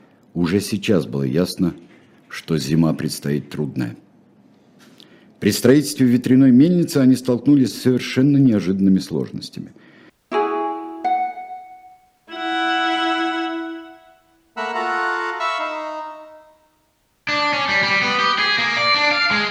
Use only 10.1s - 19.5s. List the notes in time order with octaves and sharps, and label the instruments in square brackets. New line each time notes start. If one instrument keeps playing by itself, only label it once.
[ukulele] E4 F#4 G#4
F#5
[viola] E4 F#5
[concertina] A3 A#3 A#4 F#5 B5 E6
F4 F#4 A4 F#5 A#5
E5 F5 B5 C#6 E6
D#4
[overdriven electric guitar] D4
C#4
G3
G3
B3
G4
G#4
A#3
D5
D4
F5
G#3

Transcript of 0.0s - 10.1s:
Уже сейчас было ясно, что зима предстоит трудная. При строительстве ветряной мельницы они столкнулись с совершенно неожиданными сложностями.